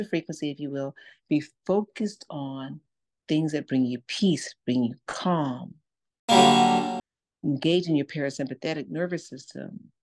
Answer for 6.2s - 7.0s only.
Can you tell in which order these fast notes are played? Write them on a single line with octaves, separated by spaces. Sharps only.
A#3 G3 F#3 D3